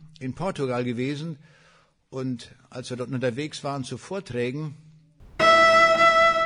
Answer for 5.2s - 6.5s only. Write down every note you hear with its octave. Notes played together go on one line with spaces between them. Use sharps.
E5
E5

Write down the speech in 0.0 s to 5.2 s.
in Portugal gewesen und als wir dort unterwegs waren zu Vorträgen,